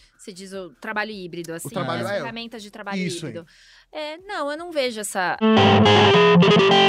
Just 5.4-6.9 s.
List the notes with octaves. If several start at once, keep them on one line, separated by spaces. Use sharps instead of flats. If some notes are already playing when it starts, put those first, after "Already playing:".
Already playing: A3
G#2 G4
G#2 G#4
F#4
G4
F3 G#4
A3 G4
G#4
G4
G4